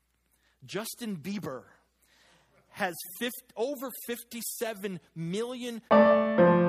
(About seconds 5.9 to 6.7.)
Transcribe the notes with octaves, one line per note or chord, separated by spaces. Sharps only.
A3 D5
F3